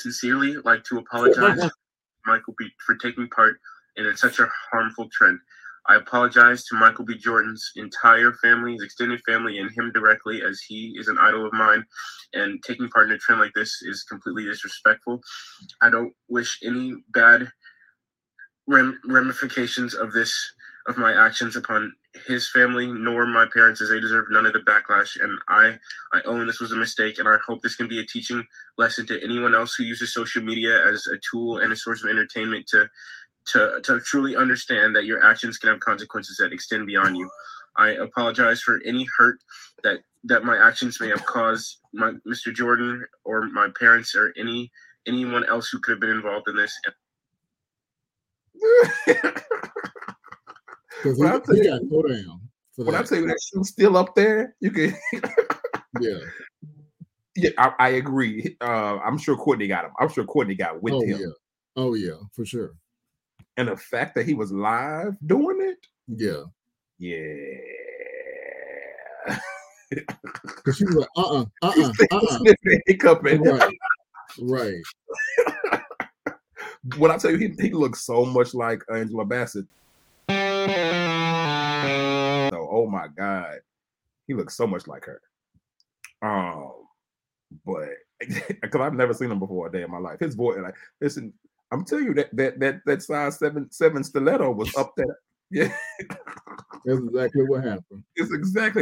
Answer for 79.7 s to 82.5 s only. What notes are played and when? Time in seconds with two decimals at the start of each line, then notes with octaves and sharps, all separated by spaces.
80.29 G3
80.68 G3
80.76 F3
80.82 E3
80.91 F3
81.06 E3
81.45 D3
81.83 C#3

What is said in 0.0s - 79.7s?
sincerely like to apologize Michael B. for taking part in such a harmful trend. I apologize to Michael B. Jordan's entire family, his extended family, and him directly, as he is an idol of mine. And taking part in a trend like this is completely disrespectful. I don't wish any bad ram- ramifications of this of my actions upon his family nor my parents as they deserve none of the backlash and i i own this was a mistake and i hope this can be a teaching lesson to anyone else who uses social media as a tool and a source of entertainment to to to truly understand that your actions can have consequences that extend beyond you i apologize for any hurt that that my actions may have caused my mr jordan or my parents or any anyone else who could have been involved in this Because When I tell he, he you- go down. For When I that. tell you that shoe's still up there, you can. yeah. yeah, I, I agree. Uh, I'm sure Courtney got him. I'm sure Courtney got with Oh him. yeah. Oh yeah, for sure. And the fact that he was live doing it, Yeah. yeah. Because she was like, uh uh, uh He's uh, uh uh. Right. Right. When I tell you, he, he looks so much like Angela Bassett,